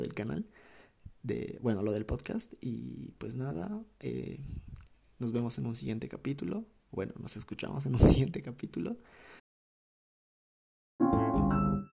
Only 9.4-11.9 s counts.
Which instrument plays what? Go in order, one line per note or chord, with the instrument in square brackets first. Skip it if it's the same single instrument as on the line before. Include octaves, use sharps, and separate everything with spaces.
[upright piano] C4 C#4 F4
[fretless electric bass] A2
G1 C2 C#3
[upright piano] E6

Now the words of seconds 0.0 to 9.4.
del canal, de, bueno, lo del podcast. Y pues nada, eh, nos vemos en un siguiente capítulo bueno, nos escuchamos en un siguiente capítulo,